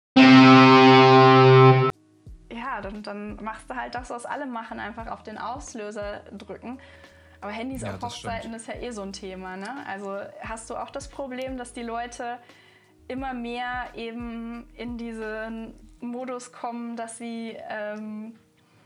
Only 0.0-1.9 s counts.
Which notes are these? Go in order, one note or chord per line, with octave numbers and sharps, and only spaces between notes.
C3 C4